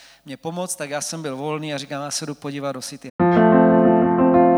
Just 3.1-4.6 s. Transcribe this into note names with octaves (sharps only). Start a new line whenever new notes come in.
F3
A3
C4
F4
F3
A3
C4
F4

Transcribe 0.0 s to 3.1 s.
mě pomoct, tak já jsem byl volný a říkám, já se jdu podívat do City